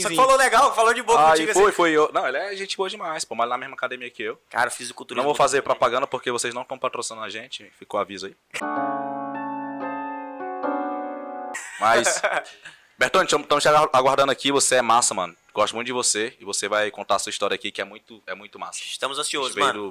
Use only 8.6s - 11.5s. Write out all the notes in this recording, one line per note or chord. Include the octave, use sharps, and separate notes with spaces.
A3 D4 G#4 F#5
C#3
A5
G#4 C5 A5
F#4
B3 C#4 D4 C5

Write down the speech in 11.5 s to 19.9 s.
Mas Bertone, estamos te aguardando aqui. Você é massa, mano. Gosto muito de você. E você vai contar a sua história aqui, que é muito, é muito massa. Estamos ansiosos, veio, mano.